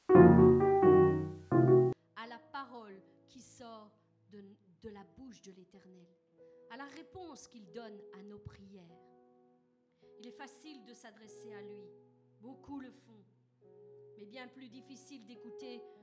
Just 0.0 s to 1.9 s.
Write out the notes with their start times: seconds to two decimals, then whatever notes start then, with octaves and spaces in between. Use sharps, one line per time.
0.09 F#4
0.15 F2 C#3 F3 A#3 F4
0.38 F#4
0.60 G4
0.82 F#2 D#3 F#3 F#4
1.51 C3 E3 A3 C4 E4 F4
1.68 F#4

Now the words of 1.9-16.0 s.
à la parole qui sort de, la bouche de l'Éternel, à la réponse qu'il donne à nos prières. Il est facile de s'adresser à lui, beaucoup le font, mais bien plus difficile d'écouter